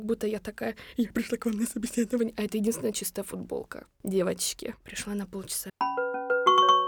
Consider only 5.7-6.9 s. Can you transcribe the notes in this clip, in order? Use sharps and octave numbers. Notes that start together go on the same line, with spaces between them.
C#4 B5
B4
C#4
B4
F#4 C#6
C#6
C#5
C#6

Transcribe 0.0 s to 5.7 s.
будто я такая, я пришла к вам на собеседование, а это единственная чистая футболка. Девочки. Пришла на полчаса